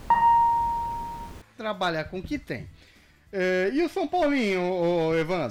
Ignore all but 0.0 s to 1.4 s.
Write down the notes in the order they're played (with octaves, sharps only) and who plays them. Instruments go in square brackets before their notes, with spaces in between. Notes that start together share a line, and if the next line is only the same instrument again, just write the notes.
[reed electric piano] A#5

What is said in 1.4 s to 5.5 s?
trabalhar com o que tem. É, e o São Paulinho, ô, Evandro?